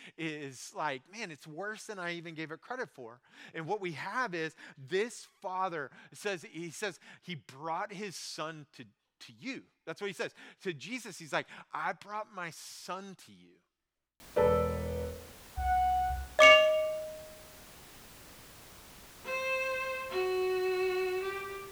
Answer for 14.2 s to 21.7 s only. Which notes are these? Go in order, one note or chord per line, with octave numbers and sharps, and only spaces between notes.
E1 A4 B4 D5
C2 F#5
D#5 D6 C#7 F7
C5
F#4
G4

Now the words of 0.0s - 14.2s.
is like, man, it's worse than I even gave it credit for. And what we have is this father says, he says, he brought his son to, to you. That's what he says. To Jesus, he's like, I brought my son to you.